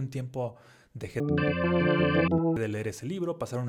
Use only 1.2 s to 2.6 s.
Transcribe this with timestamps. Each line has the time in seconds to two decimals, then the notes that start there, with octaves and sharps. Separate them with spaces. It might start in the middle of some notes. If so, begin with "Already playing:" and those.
Already playing: D3
1.29 F2
1.38 C5 D5
1.47 F2
1.64 F3
1.80 D3
1.98 F2
2.15 E3
2.31 E3